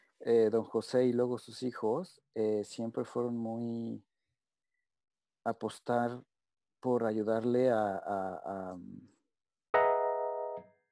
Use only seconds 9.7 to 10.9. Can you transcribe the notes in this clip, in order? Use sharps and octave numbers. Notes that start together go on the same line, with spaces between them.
G#4 B4 D#5 E5 F#5 A#5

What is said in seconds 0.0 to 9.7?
eh, don José y luego sus hijos eh, siempre fueron muy apostar por ayudarle a,